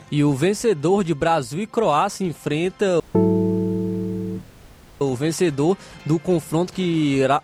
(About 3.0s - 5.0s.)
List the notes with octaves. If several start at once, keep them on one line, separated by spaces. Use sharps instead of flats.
G#2 F#3 E4 A4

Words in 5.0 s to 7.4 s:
o vencedor do confronto que irá,